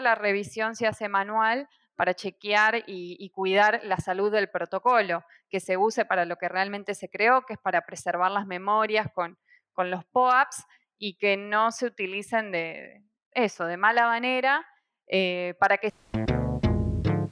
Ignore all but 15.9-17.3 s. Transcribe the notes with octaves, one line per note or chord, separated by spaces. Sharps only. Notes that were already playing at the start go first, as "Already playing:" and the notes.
A2
D2 B2
G#1 E2 A#2 G#3
G#2 D3 F3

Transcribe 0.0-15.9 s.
la revisión se hace manual para chequear y, cuidar la salud del protocolo, que se use para lo que realmente se creó, que es para preservar las memorias con, con los POAPs y que no se utilicen de eso, de mala manera, eh, para que